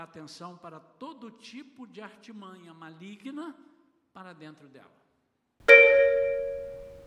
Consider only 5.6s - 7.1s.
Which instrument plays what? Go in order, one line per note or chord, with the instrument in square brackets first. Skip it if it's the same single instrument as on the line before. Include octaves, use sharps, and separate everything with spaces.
[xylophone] A#4 C#5 A#6 D7